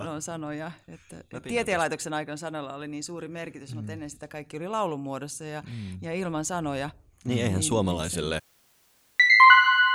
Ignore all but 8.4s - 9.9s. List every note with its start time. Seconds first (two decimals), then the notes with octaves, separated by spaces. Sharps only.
9.20 B6
9.30 C7
9.40 C6
9.50 F#6